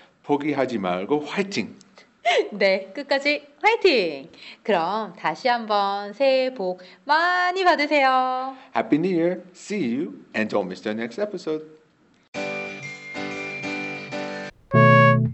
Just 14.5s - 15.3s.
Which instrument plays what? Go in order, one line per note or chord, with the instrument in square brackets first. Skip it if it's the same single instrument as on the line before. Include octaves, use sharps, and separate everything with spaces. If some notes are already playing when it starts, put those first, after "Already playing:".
[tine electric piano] B2 D#3 A3 [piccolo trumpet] C#5